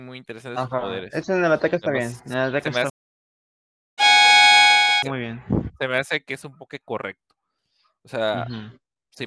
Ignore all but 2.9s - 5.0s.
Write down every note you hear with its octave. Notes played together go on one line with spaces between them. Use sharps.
F#5 G#5